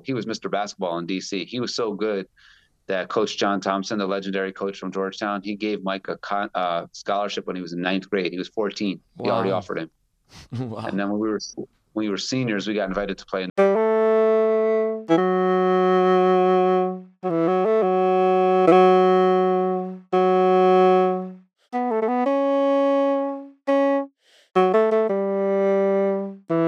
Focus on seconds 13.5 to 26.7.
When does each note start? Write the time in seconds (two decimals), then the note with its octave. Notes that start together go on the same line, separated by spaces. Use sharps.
13.58 G3
13.76 A3
15.09 E3
15.18 F#3
17.24 F#3
17.30 E3
17.48 F#3
17.66 A3
17.83 F#3
18.68 E3
18.72 F#3
20.13 F#3
21.73 B3
21.91 A3
22.02 A3
22.08 B3
22.26 C#4
23.68 C#4
24.56 F#3
24.74 A3
24.91 A3
25.10 G3
26.50 E3